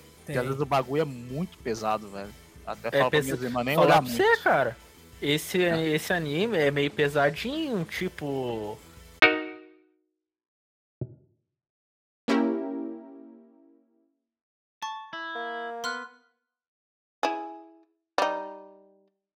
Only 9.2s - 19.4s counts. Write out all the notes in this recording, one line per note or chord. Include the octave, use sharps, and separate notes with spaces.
D#4 F#4 A#4
A#3 C#4 E4 G4 A#4
A5 C#6
E4
A#3
B3 C6 F6 F#6
E4 G#4
G3 D#4